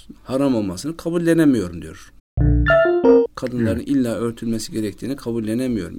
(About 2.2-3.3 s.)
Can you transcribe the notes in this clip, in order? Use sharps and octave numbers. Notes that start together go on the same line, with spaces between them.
A#1 D3
E5 F6 A6
F4
C4 A#4